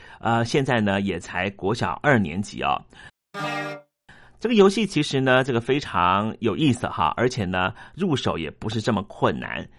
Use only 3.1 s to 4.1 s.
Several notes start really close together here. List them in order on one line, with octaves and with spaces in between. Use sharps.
G3 D3 A#3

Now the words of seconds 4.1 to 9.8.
这个游戏其实呢，这个非常有意思哈，而且呢，入手也不是这么困难。